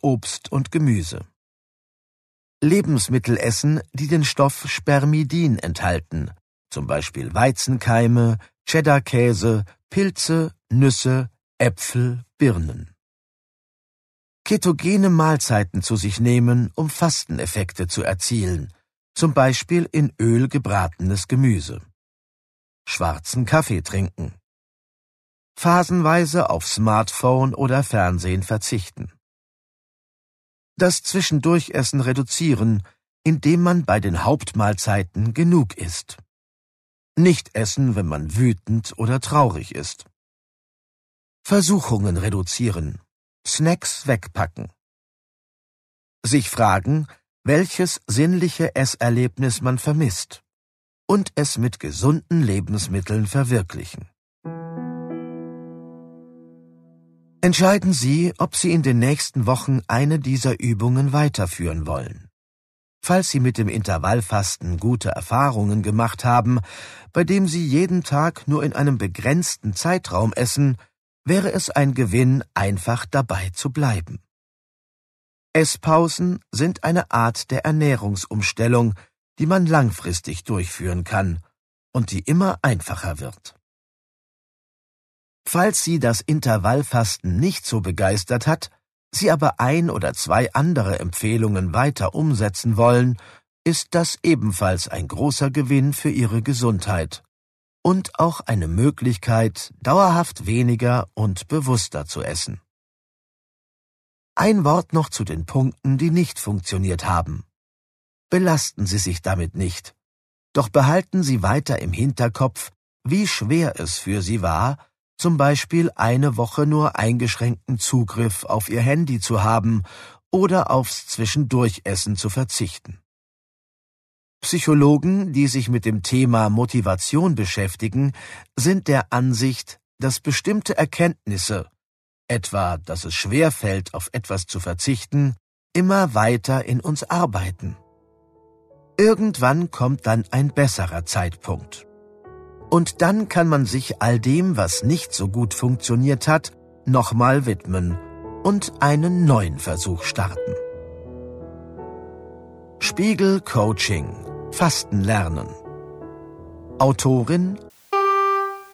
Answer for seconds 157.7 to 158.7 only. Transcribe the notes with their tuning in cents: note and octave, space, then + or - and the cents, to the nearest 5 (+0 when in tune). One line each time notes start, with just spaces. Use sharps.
G4 +5